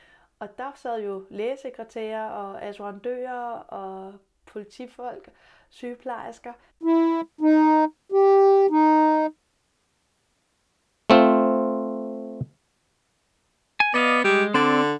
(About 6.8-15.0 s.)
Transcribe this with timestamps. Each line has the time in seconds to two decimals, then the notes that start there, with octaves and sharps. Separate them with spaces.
6.83 E4
7.41 D#4
8.12 G4
8.70 D#4
11.10 A3 C4 F4
13.80 G#5
13.94 B3 D5 D#5 F5
14.24 G3 G#3
14.54 D3 C4 D5